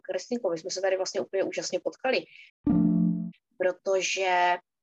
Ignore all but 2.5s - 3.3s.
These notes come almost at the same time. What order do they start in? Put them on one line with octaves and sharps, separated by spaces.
D4 A#3 F3 A3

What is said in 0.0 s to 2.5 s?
Kristýnko, my jsme se tady vlastně úplně úžasně potkali,